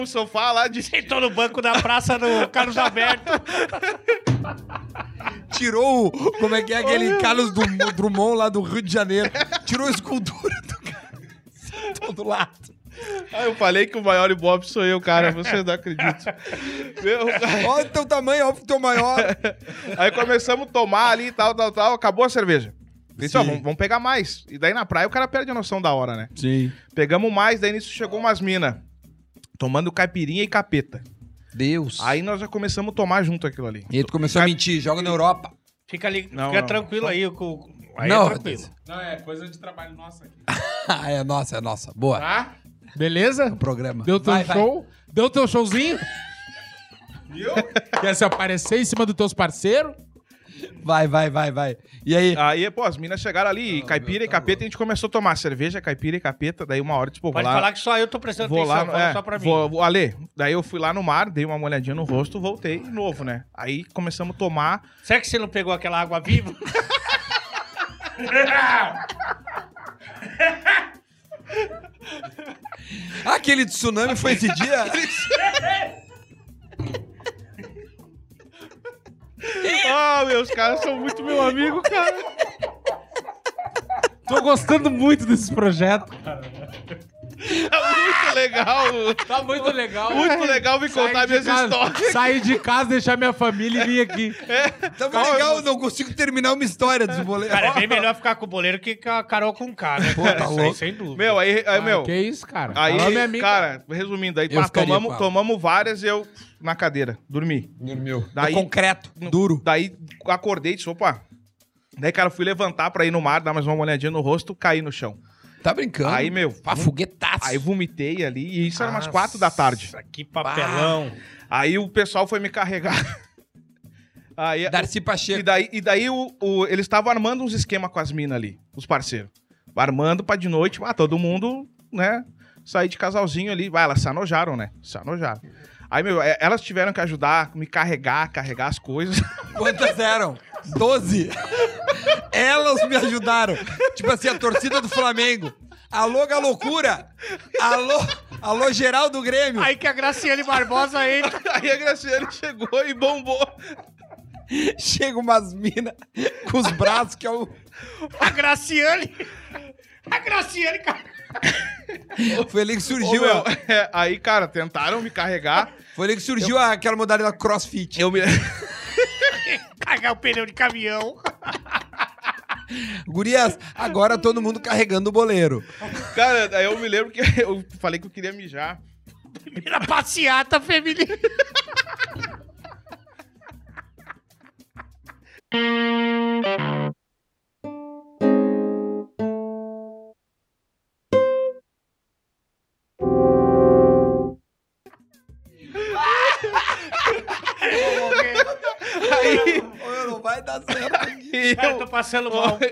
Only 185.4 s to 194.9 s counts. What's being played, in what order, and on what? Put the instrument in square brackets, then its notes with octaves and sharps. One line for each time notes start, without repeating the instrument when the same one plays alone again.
[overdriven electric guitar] A#3
G4 D5
D2
[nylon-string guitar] D4
G#3 C4 C#4 D#4 G#4
A3
C5
[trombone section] B1 E2 C4 F#4 G4 C5